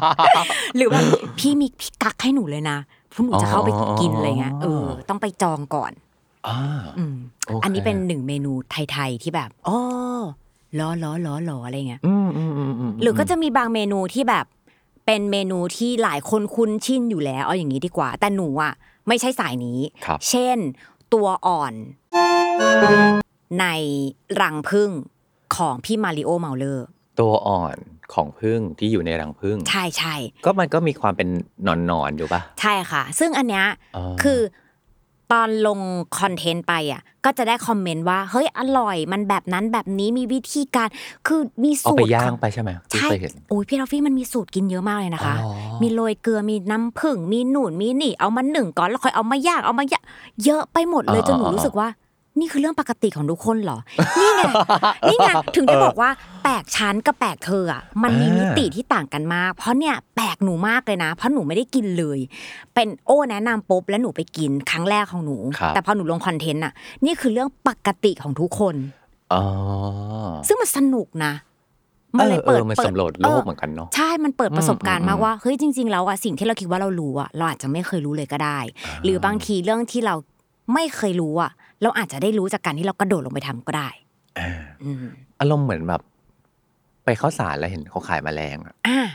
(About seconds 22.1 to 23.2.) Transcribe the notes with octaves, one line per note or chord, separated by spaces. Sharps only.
F4 A5
A3 C#5 F#6
G#3 G#5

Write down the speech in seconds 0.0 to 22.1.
หรือว่าพี่มีพี่กักให้หนูเลยนะพวกหนูจะเข้าไปกินอะไรเงี้ย เออ ต้องไปจองก่อนอ่าอืมโอเคอันนี้เป็นหนึ่งเมนูไทยๆที่แบบอ๋อล้อล้อล้อล้ออะไรเงี้ยอืมอืมอืมอืมหรือก็จะมีบางเมนูที่แบบเป็นเมนูที่หลายคนคุ้นชินอยู่แล้วเอาอย่างนี้ดีกว่า แต่หนูอะไม่ใช่สายนี้ครับเช่นตัวอ่อน